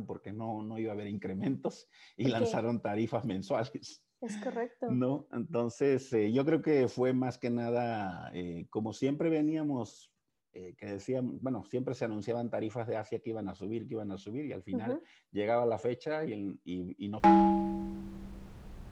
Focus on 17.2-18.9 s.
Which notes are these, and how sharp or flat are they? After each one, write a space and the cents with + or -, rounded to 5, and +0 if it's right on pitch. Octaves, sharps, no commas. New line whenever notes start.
G3 +0 E4 +0 G#5 +0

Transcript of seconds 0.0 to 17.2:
porque no, no iba a haber incrementos y lanzaron tarifas mensuales. Es correcto. No, entonces eh, yo creo que fue más que nada, eh, como siempre veníamos, eh, que decían, bueno, siempre se anunciaban tarifas de Asia que iban a subir, que iban a subir, y al final llegaba la fecha y, y, no